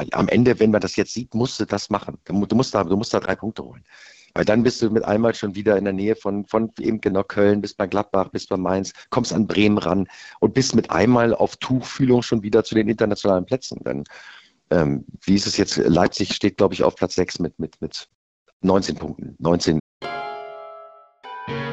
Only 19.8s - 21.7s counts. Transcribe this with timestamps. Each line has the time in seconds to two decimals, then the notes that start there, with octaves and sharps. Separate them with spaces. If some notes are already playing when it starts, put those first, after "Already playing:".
20.02 G#4 D5 E5 F5 C6
21.24 A4 B4 G5
21.49 C#3 A#3